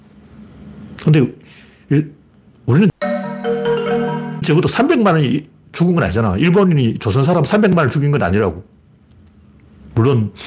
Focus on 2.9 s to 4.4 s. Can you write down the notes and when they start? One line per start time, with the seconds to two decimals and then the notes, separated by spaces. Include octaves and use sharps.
3.02 G3 A#3 D5
3.24 D#3
3.44 G3 A#3 A#4
3.65 D#3 A#4
3.77 G#4
3.86 G3 A#3 A#4
4.08 D#3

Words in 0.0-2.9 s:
근데 우리는